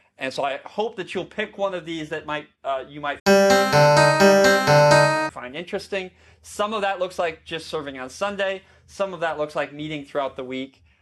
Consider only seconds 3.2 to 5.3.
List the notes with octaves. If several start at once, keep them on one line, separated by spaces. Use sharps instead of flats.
G3
C4
D3
D#4
G3
C4
D3
D#4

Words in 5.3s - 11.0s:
find interesting. Some of that looks like just serving on Sunday. Some of that looks like meeting throughout the week.